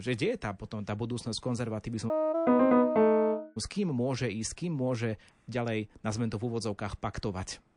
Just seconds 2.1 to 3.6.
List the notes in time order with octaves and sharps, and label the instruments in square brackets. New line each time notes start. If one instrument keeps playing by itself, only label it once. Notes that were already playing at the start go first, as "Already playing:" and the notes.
Already playing: [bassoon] D#4
E4
[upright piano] B3 [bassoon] D#4
[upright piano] C4
B3
A3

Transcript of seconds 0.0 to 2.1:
Že kde je tá potom tá budúcnosť konzervativizmu?